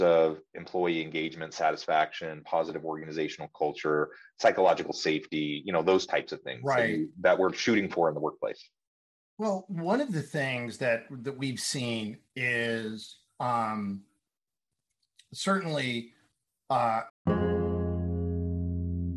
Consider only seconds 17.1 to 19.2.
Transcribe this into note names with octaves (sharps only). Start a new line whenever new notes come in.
F2 G#3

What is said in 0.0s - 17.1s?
of employee engagement, satisfaction, positive organizational culture, psychological safety, you know, those types of things right. that, you, that we're shooting for in the workplace? Well, one of the things that that we've seen is um, certainly uh,